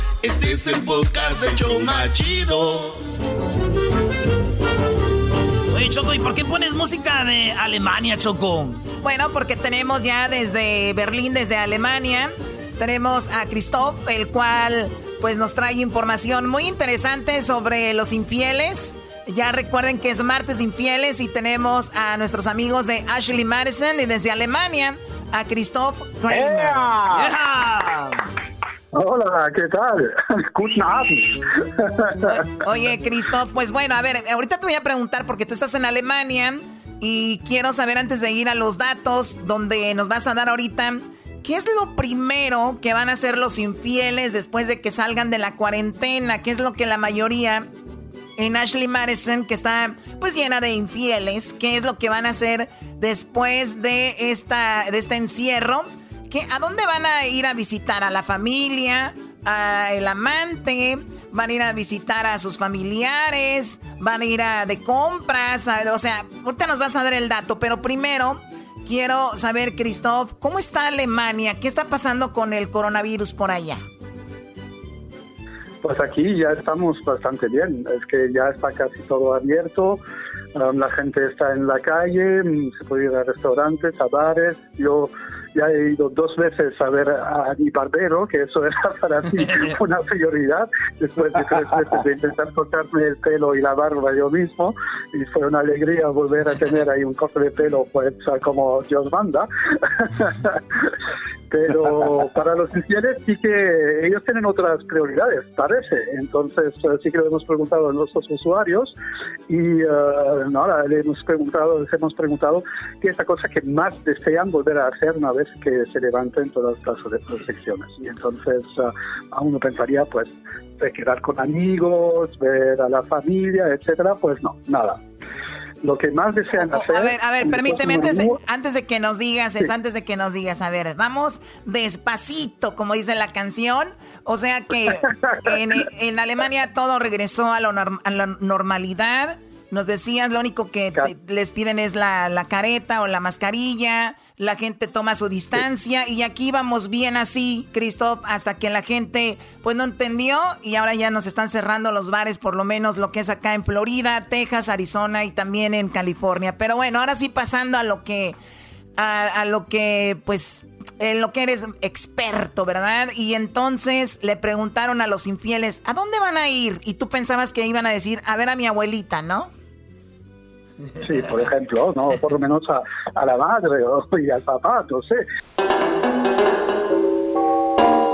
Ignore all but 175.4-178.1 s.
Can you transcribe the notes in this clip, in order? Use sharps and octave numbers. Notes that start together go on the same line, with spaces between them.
G3 E4 G4 C#5
G3
E3
B3 C#5 G#5 C#6
G3
G#3
G3 E4 A#4 E5
G#3
E4 G4 C#5
E4 A#4 C#5 G5 C#6
A#3 D#4 A#4 C#5 G5 B5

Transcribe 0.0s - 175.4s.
este es el podcast de Choma Chido. Oye, Choco, ¿y por qué pones música de Alemania, Choco? Bueno, porque tenemos ya desde Berlín, desde Alemania, tenemos a Christoph, el cual pues nos trae información muy interesante sobre los infieles. Ya recuerden que es martes de infieles y tenemos a nuestros amigos de Ashley Madison y desde Alemania a Christoph Kramer. Hola, ¿qué tal? Guten Abend. Oye, Christoph, pues bueno, a ver, ahorita te voy a preguntar porque tú estás en Alemania y quiero saber antes de ir a los datos donde nos vas a dar ahorita, ¿qué es lo primero que van a hacer los infieles después de que salgan de la cuarentena? ¿Qué es lo que la mayoría en Ashley Madison, que está pues llena de infieles, qué es lo que van a hacer después de, esta, de este encierro? ¿A dónde van a ir a visitar? ¿A la familia? ¿A el amante? ¿Van a ir a visitar a sus familiares? ¿Van a ir a de compras? o sea, ahorita nos vas a dar el dato, pero primero quiero saber, Christoph, ¿cómo está Alemania? ¿Qué está pasando con el coronavirus por allá? Pues aquí ya estamos bastante bien, es que ya está casi todo abierto, um, la gente está en la calle, mm, se puede ir a restaurantes, a bares, yo ya he ido dos veces a ver a mi barbero, que eso era para mí una prioridad, después de tres veces de intentar cortarme el pelo y la barba yo mismo, y fue una alegría volver a tener ahí un corte de pelo pues como Dios manda. Pero para los infieles sí que ellos tienen otras prioridades, parece. Entonces eh, sí que lo hemos preguntado a nuestros usuarios y uh, no, le hemos preguntado, les hemos preguntado qué es la cosa que más desean volver a hacer una vez que se levanten todas las restricciones. Y entonces uh, a uno pensaría pues de quedar con amigos, ver a la familia, etcétera, pues no, nada lo que más desean hacer. A ver, a ver, permíteme, antes de, antes de que nos digas, es antes de que nos digas, a ver, vamos despacito, como dice la canción. O sea que en, Alemania todo regresó a, a la normalidad. Nos decías, lo único que les piden es la, la, careta o la mascarilla, la gente toma su distancia y aquí vamos bien así, Christoph, hasta que la gente pues no entendió y ahora ya nos están cerrando los bares, por lo menos lo que es acá en Florida, Texas, Arizona y también en California. Pero bueno, ahora sí pasando a lo que, a, lo que pues en lo que eres experto, ¿verdad? Y entonces le preguntaron a los infieles, ¿a dónde van a ir? Y tú pensabas que iban a decir, a ver a mi abuelita, ¿no? Sí, por ejemplo, ¿no? Por lo menos a, a la madre o, y al papá, no sé,